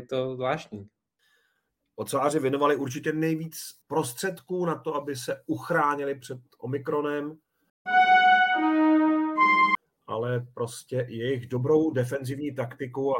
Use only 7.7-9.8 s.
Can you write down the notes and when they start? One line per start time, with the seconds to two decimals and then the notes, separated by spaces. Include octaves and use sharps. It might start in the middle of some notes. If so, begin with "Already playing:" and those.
7.89 F#5
8.53 D#4
9.40 C6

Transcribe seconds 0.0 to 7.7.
to zvláštní. Oceláři věnovali určitě nejvíc prostředků na to, aby se uchránili před Omikronem,